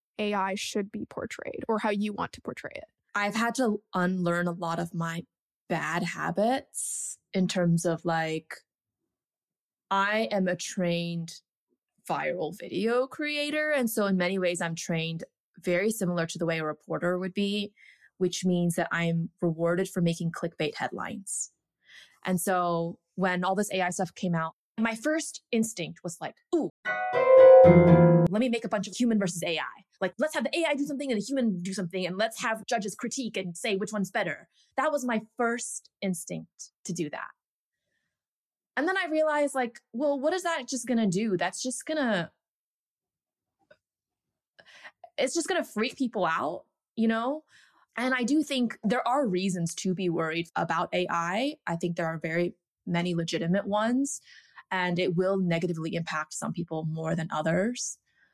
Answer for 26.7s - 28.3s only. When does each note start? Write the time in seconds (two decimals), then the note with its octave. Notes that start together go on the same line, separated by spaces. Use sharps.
26.85 D#5 F#5 C#6 F#6 A#6 B6
27.13 B4 C5 D5 E5 C6
27.37 G#4 A#4 B4 F#5
27.64 F2 E3 F#3 D#4 F4 C7
27.87 E3 A#3 B3 F4 G#4